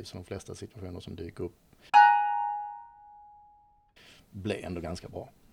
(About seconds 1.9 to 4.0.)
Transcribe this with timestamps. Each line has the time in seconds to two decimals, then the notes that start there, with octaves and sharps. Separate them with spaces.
1.94 G#5 A#5 F#6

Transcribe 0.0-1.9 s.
så de flesta situationer som dyker upp